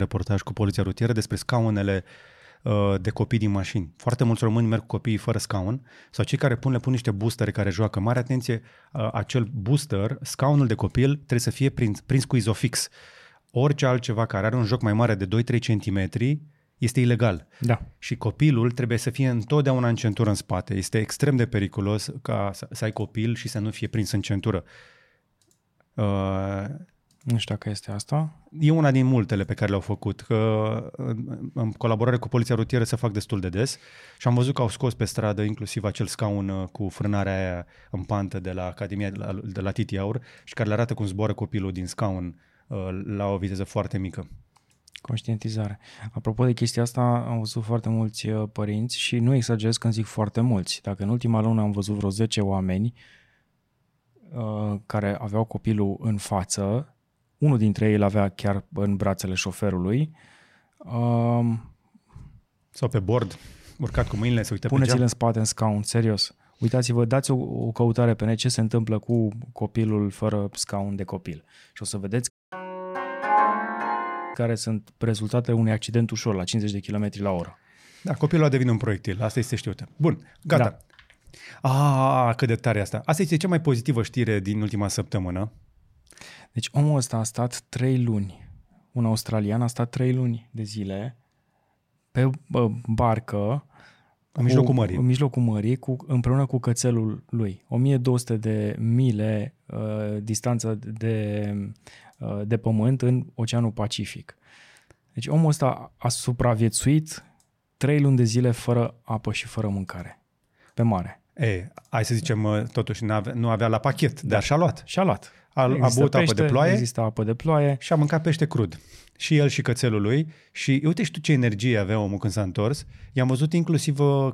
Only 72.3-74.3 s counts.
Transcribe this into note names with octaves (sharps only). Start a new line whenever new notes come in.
F#3
F#3 C4
G#3 D4 F4 G#4
A3 C4 C#4 D#4
D4 G#4 A#4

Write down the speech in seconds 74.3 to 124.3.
care sunt rezultatele unui accident ușor la 50 de km la oră. Da, copilul a devenit un proiectil, asta este știută. Bun, gata. Da. Ah, cât de tare asta. Asta este cea mai pozitivă știre din ultima săptămână. Deci omul ăsta a stat trei luni, un australian a stat trei luni de zile pe bă, barcă În mijlocul mării. În mijlocul mării, cu, împreună cu cățelul lui. 1200 de mile uh, distanță de, uh, de pământ în Oceanul Pacific. Deci omul ăsta a supraviețuit trei luni de zile fără apă și fără mâncare. Pe mare. E, hai să zicem, uh, totuși n-avea, nu avea la pachet, dar și-a luat. Și-a luat. A, a Există băut apă pește, de ploaie Există apă de ploaie. și a mâncat pește crud. Și el și cățelul lui. Și uite și tu ce energie avea omul când s-a întors. I-am văzut inclusiv uh,